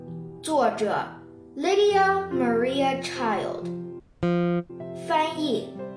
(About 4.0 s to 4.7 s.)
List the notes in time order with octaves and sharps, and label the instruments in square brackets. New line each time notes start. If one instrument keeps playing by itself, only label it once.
[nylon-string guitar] F3